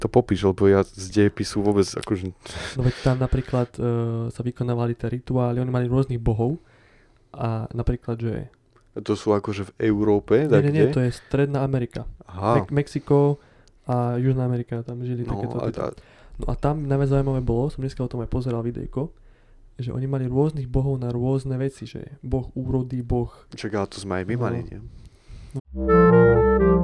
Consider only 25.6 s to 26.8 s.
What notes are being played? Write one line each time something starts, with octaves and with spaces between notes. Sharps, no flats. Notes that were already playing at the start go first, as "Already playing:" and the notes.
C2
F3 A4
A#2
A#4
C2
A4
C2
F3 G4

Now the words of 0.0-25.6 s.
to popíš, lebo ja z dejepisu vôbec akože... No veď tam napríklad uh, sa vykonávali tie rituály, oni mali rôznych bohov a napríklad, že... To sú akože v Európe, Nie, nie, nie, to je Stredná Amerika. Aha, Mek- Mexiko a Južná Amerika, tam žili no, takéto... a, a, No a tam najviac zaujímavé bolo, som dneska o tom aj pozeral videjko, že oni mali rôznych bohov na rôzne veci, že boh úrody, boh Čak, ale to sme aj my No. mali, nie? No